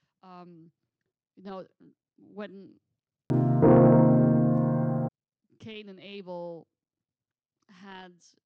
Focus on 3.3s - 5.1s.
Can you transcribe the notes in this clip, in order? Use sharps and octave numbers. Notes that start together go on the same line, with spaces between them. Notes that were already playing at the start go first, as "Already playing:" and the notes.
Already playing: C3 D#3 A#3 F4
C3 D#3 A#3 F4 C5